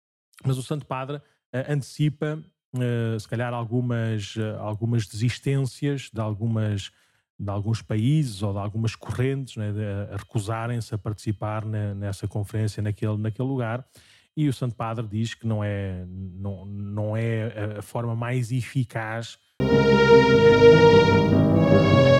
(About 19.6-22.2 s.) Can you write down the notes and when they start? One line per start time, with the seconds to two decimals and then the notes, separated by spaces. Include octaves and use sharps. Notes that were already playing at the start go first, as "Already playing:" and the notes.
Already playing: C#2 C3 G3 C4 A#4
19.72 C#2
19.91 G3
20.11 C3
20.32 G#1 A#4
20.51 G#1
20.72 E3
20.92 G2
21.12 G#1
21.32 G#1
21.51 E3 C#5
21.72 G2
21.93 F1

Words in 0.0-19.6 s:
Mas o Santo Padre uh, antecipa, uh, se calhar, algumas, uh, algumas desistências de, algumas, de alguns países ou de algumas correntes né, a recusarem-se a participar na, nessa conferência naquele, naquele lugar. E o Santo Padre diz que não é, não, não é a forma mais eficaz